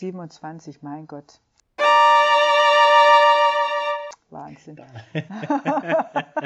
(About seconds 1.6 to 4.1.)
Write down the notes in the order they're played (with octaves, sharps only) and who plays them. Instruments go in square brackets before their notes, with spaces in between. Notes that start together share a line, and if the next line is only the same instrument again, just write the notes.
[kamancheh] D5 A#5